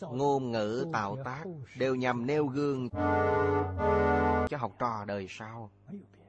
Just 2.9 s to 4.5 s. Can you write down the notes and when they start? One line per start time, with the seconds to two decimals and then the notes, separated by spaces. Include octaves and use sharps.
2.92 F#2 D3 G#3 B3 D4
3.34 F#2
3.76 E2 D3 G#3 B3 D4